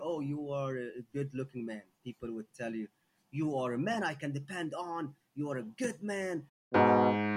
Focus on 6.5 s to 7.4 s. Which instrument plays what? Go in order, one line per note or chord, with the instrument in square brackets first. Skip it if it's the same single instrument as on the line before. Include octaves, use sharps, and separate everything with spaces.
[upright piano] G#2 [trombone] B2